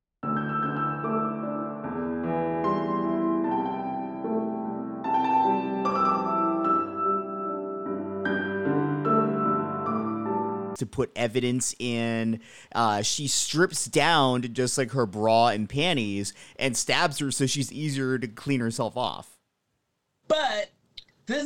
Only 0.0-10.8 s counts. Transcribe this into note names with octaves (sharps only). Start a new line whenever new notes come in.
D2 E6
G6
E6
D3 G6
E6
A3 D6
D4
E2
E3
G3 C6
E4
C2 A5
G5
G5
C3
A3
C2
C3 A5
G5
A5
G3
C4 D6
E6
D6
E4
G2 E6
G3
D4
G2
G2 G6
D3
A3 E6
G2
A2 D6
G3 A5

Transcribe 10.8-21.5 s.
to put evidence in. Uh, she strips down to just like her bra and panties and stabs her so she's easier to clean herself off. But this